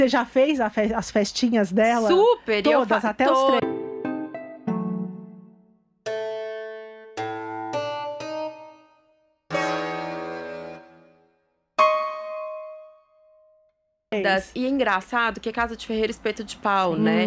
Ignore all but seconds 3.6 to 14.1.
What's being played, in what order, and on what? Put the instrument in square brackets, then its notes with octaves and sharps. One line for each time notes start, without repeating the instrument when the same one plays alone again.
[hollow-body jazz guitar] C4 E4 G4 A4
C4 D#4 A5
E5
E3 F#3 A3
[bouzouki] A3
A2
D4
D#4
[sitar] E2 D#4 C#5
[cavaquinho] D#5 C6 C#6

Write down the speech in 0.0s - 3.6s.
Você já fez fe- as festinhas dela? Super, Todas, até os todas.